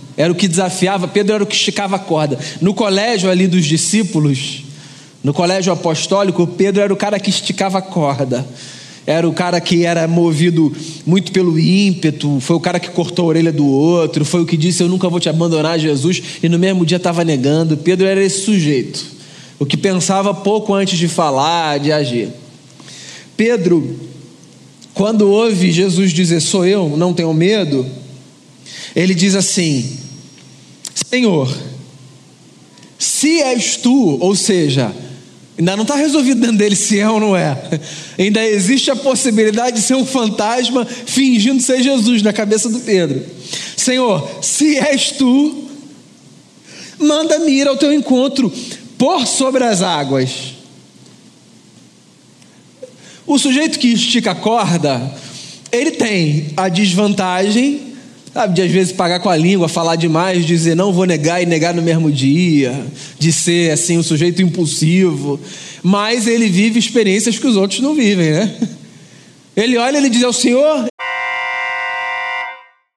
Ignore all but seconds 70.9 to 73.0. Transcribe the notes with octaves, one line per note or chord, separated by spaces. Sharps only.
C5 F5 F#5 A#5 B5 D6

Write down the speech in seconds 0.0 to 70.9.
era o que desafiava, Pedro era o que esticava a corda. No colégio ali dos discípulos, no colégio apostólico, Pedro era o cara que esticava a corda era o cara que era movido muito pelo ímpeto, foi o cara que cortou a orelha do outro, foi o que disse: Eu nunca vou te abandonar, Jesus, e no mesmo dia estava negando. Pedro era esse sujeito, o que pensava pouco antes de falar, de agir. Pedro, quando ouve Jesus dizer: Sou eu, não tenho medo, ele diz assim: Senhor, se és tu, ou seja, Ainda não está resolvido dentro dele se é ou não é. Ainda existe a possibilidade de ser um fantasma fingindo ser Jesus na cabeça do Pedro. Senhor, se és tu, manda-me ir ao teu encontro por sobre as águas. O sujeito que estica a corda, ele tem a desvantagem Sabe, de às vezes pagar com a língua, falar demais, dizer não vou negar e negar no mesmo dia, de ser assim um sujeito impulsivo, mas ele vive experiências que os outros não vivem, né? Ele olha e diz: É o Senhor?